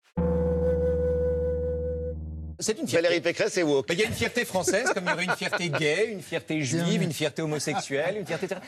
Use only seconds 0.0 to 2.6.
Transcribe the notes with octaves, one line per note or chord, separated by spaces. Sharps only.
D#2 F3 B4